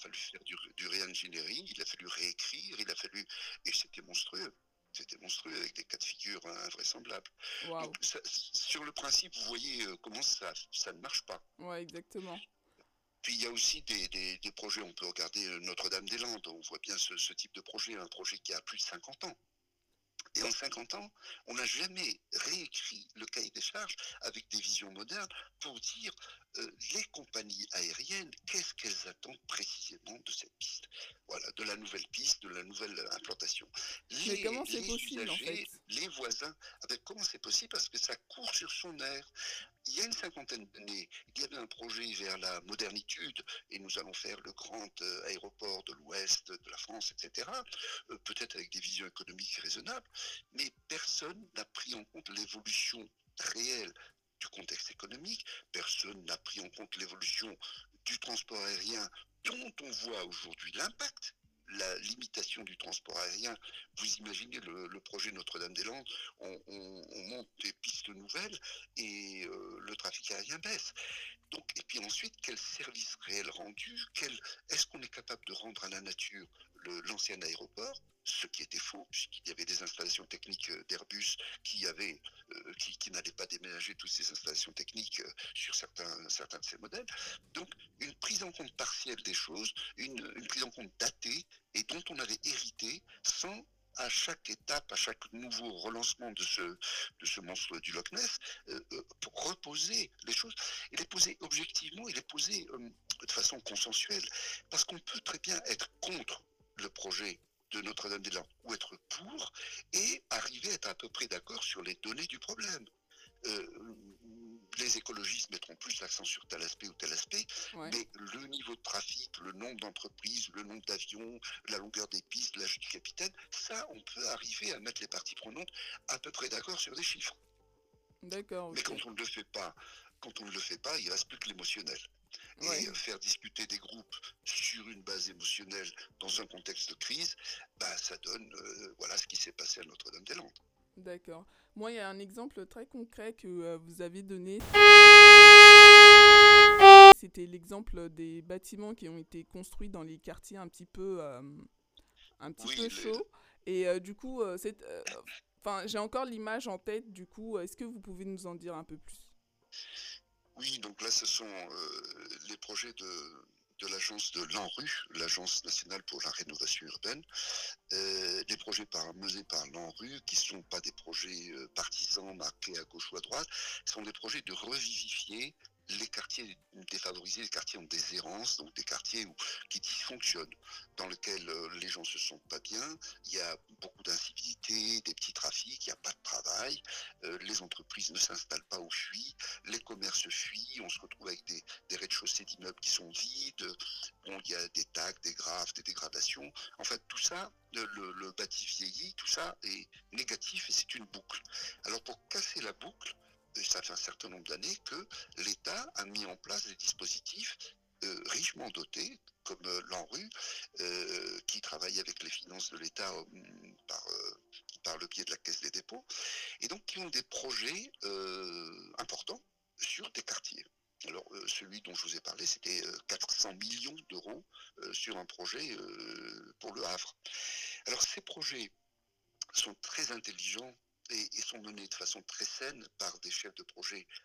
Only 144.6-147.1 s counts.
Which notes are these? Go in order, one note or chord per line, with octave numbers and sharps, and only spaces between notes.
G#4
G4